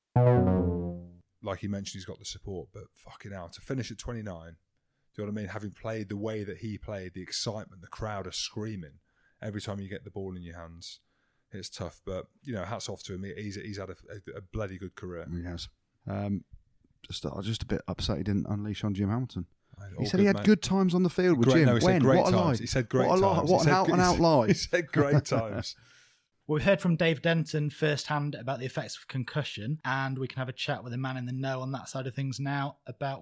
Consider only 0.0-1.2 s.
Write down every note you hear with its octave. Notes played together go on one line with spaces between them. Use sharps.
B2
B2
F#2
F#2
F2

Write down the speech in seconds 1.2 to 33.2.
like he mentioned, he's got the support. But fucking hell, to finish at 29 do you know what I mean? Having played the way that he played, the excitement, the crowd are screaming every time you get the ball in your hands. It's tough, but you know, hats off to him. He's he's had a, a, a bloody good career. He has. Um, just I was just a bit upset he didn't unleash on Jim Hamilton. He said good, he had mate. good times on the field with great, Jim. No, he when? Said great what times. He said great what times. What an out and out lie. He said great times. We've heard from Dave Denton firsthand about the effects of concussion, and we can have a chat with a man in the know on that side of things now about